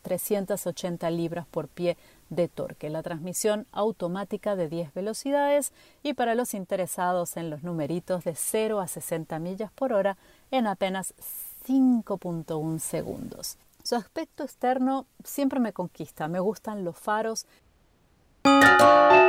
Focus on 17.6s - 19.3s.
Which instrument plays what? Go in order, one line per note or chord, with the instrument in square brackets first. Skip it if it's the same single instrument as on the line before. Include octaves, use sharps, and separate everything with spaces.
[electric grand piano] C#4 [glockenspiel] G#5 D#6 F#7
[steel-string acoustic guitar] G2 F#3 [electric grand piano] F6 A6 A#6 [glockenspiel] F#6
[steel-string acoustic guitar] F3 D4 [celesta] D5 C#6
[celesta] F#4 E5 E7 [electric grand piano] A5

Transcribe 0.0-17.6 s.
380 libras por pie de torque. La transmisión automática de 10 velocidades y para los interesados en los numeritos de 0 a 60 millas por hora en apenas 5.1 segundos. Su aspecto externo siempre me conquista, me gustan los faros